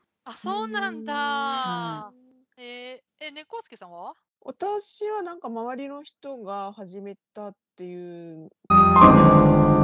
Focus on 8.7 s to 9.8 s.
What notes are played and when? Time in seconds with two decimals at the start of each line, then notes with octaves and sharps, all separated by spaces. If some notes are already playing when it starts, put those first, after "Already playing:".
Already playing: F2 G3 D#6
8.96 C6
9.01 G1 G2 D#3 G#3 C4 D6